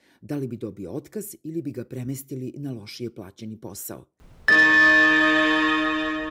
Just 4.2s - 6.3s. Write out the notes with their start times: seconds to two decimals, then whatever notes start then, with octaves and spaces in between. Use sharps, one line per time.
4.48 D#3 D#5 A6